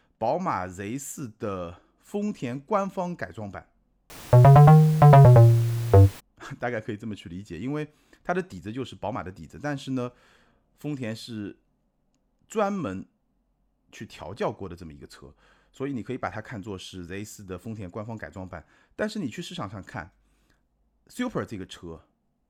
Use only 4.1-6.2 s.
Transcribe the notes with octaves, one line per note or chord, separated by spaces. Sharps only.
B2
C#3
D3
D#3
D3
C#3
B2
A#2
G2